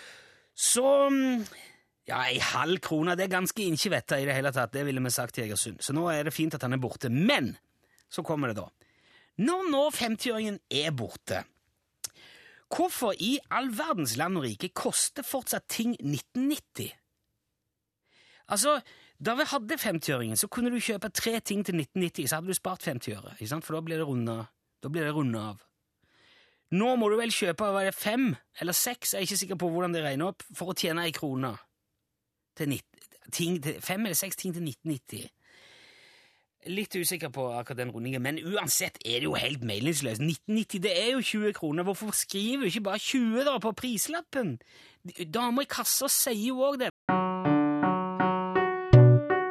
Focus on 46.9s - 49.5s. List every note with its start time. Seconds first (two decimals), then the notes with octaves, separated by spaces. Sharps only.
47.09 F#3
47.45 D3
47.83 F#3
48.20 F#3
48.55 F#4
48.93 B2 D4
49.30 F#4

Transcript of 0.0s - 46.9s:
Så Ja, ei halv krone, det er ganske innkjevetta i det hele tatt, det ville vi sagt til Egersund. Så nå er det fint at han er borte. Men så kommer det, da. Når nå 50-åringen er borte, hvorfor i all verdens land og rike koster fortsatt ting 1990? Altså, da vi hadde 50-åringen, så kunne du kjøpe tre ting til 1990, så hadde du spart 50 øre, for da blir det runda da blir det rundet av. Nå må du vel kjøpe hva er det, fem eller seks, jeg er ikke sikker på hvordan det regner opp, for å tjene ei krone. Til, nitt- ting, til fem eller seks ting til 1990. Litt usikker på akkurat den rundingen, men uansett er det jo helt meningsløst. 1990 det er jo 20 kroner. Hvorfor skriver du ikke bare 20 da på prislappen? Dama i kassa sier jo òg det.